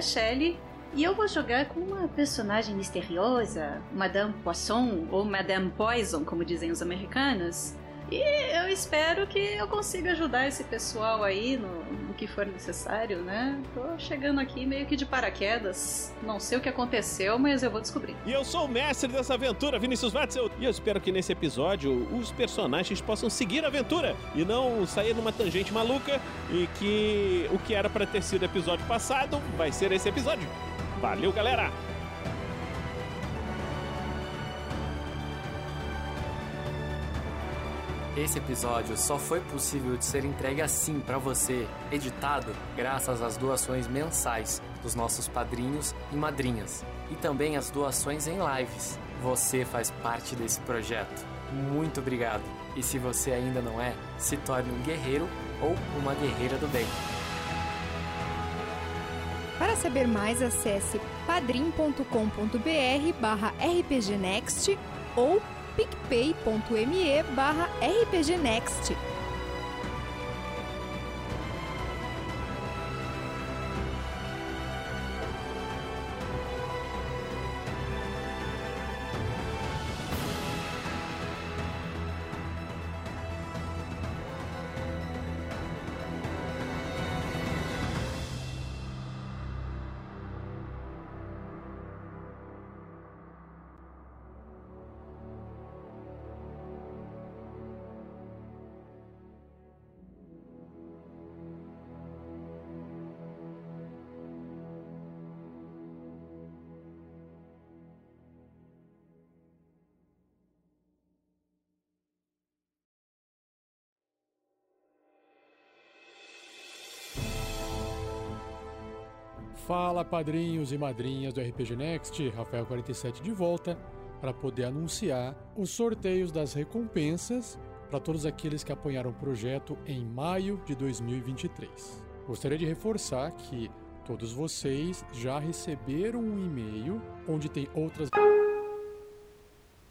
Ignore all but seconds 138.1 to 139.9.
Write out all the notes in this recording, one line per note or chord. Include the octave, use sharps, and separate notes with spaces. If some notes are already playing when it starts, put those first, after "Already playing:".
G#4 G#5 D#6